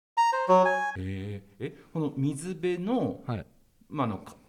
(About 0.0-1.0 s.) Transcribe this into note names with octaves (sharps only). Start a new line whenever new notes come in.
A#5
C5
F#3
G#5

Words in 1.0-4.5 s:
ええ。この水辺の、はい、まあの